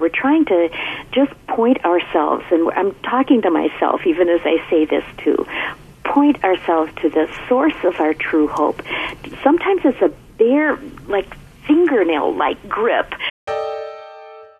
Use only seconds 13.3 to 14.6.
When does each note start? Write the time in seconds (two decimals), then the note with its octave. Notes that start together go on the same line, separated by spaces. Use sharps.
13.47 A4 D5 D#5 G5